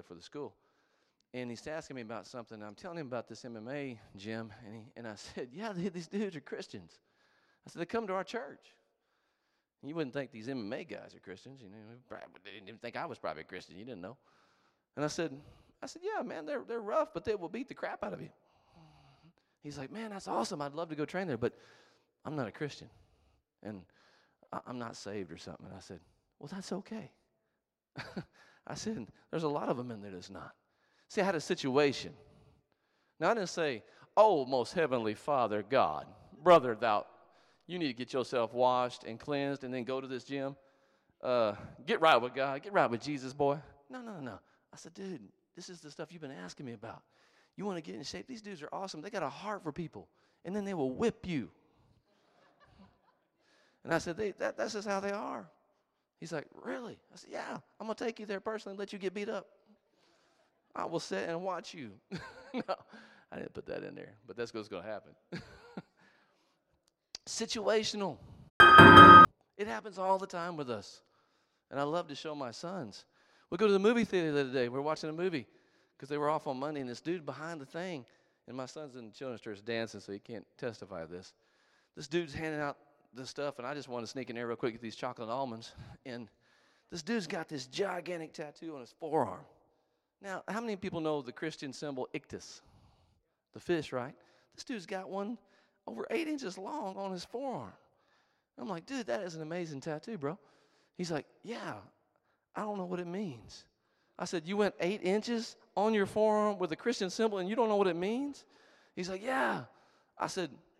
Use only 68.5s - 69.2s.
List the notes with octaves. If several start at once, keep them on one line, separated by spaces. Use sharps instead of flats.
D#6 G6
G2 F3 C4 D#6 G6
D#6 G6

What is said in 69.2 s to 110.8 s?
It happens all the time with us. And I love to show my sons. We go to the movie theater the other day. We're watching a movie because they were off on Monday, and this dude behind the thing, and my son's in children's church dancing, so he can't testify to this. This dude's handing out the stuff, and I just want to sneak in there real quick, get these chocolate almonds. And this dude's got this gigantic tattoo on his forearm. Now, how many people know the Christian symbol Ichthus? The fish, right? This dude's got one over eight inches long on his forearm. I'm like, dude, that is an amazing tattoo, bro. He's like, yeah, I don't know what it means. I said, You went eight inches on your forearm with a Christian symbol and you don't know what it means? He's like, Yeah. I said,